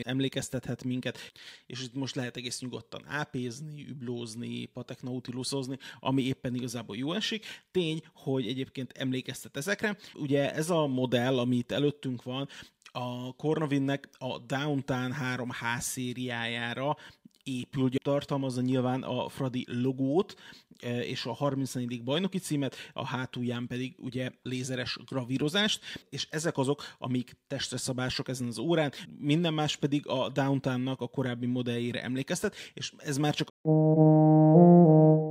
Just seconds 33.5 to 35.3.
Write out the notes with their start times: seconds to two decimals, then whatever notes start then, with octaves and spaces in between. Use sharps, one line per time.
33.66 D#3
33.96 D#3
34.55 F3
34.85 D#3